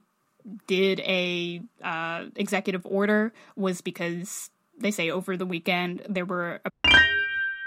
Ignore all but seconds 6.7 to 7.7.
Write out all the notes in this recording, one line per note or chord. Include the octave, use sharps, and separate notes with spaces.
G6 A#6 D7 F7 G7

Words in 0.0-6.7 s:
did a uh executive order was because they say over the weekend there were a